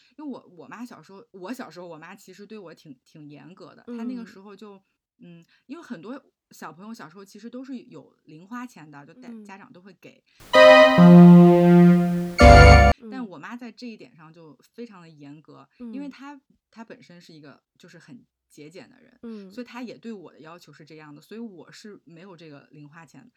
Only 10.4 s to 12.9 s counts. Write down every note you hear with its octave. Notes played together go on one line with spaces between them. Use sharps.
C4 D#5 B5
F3
G1 C#2 B3 D5 F5 C#7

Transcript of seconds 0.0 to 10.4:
因为我我妈小时候，我小时候我妈其实对我挺挺严格的，她那个时候就嗯，因为很多。小朋友小时候其实都是有零花钱的，就带家长都会给。